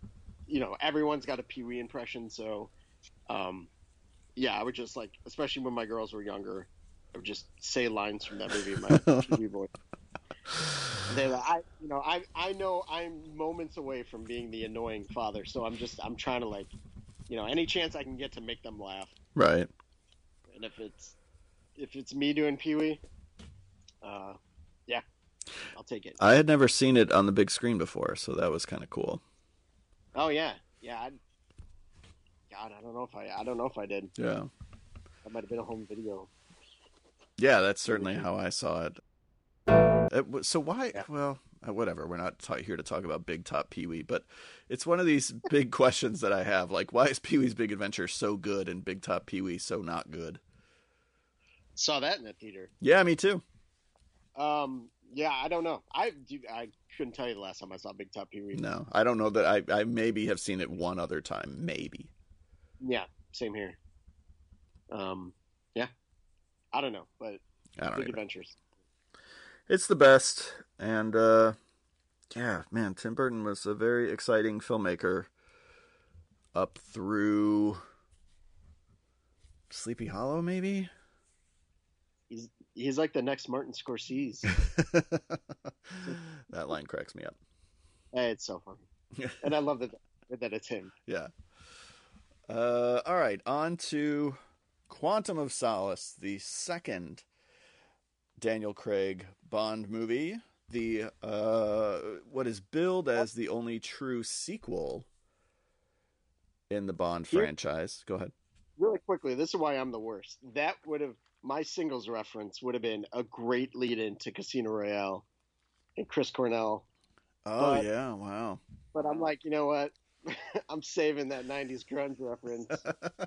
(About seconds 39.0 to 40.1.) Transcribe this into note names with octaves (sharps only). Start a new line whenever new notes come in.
A1 E3 G3 A3 A#3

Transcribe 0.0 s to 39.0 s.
you know, everyone's got a Pee Wee impression, so. Um, yeah, I would just like, especially when my girls were younger, I would just say lines from that movie in my TV voice. They, I, you know, I, I know I'm moments away from being the annoying father, so I'm just, I'm trying to like, you know, any chance I can get to make them laugh. Right. And if it's, if it's me doing Pee Wee, uh, I'll take it. I had never seen it on the big screen before, so that was kind of cool. Oh yeah, yeah. I'd, God, I don't know if I, I don't know if I did. Yeah, that might have been a home video. Yeah, that's certainly how I saw it.